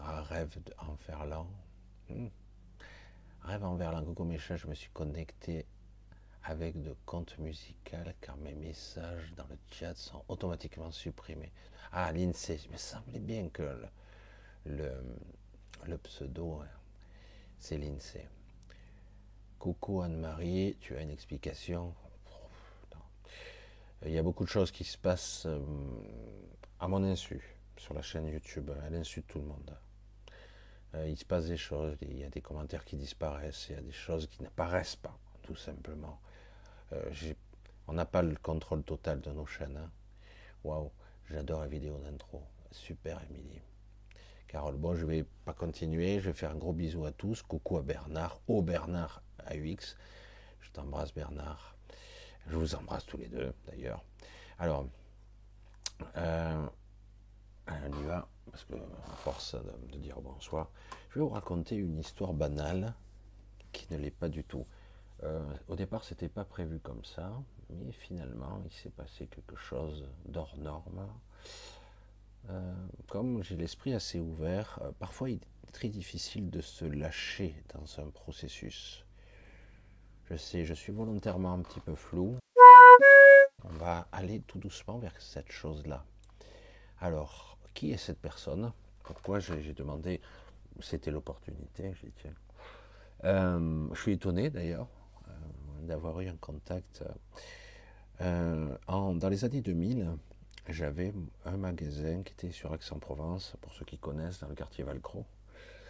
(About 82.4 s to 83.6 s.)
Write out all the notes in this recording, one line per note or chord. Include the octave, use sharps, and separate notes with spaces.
B4
C#5